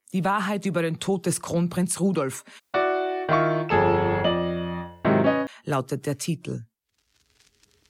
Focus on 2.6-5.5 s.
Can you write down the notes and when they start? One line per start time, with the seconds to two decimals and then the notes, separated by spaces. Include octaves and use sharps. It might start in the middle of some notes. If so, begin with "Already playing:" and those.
2.74 E4 F#4 D5
3.29 D#3 E4 F4 C#6
3.69 G1 F2 G#4 A4 E7
4.24 F2 D5 D#5 F#7
5.05 G#2 C3 D#3 F#3 D#4 E4
5.24 C#4 B4 D#5